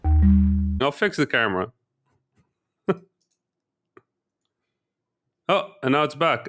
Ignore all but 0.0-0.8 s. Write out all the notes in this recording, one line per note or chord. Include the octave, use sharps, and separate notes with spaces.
D#2
G3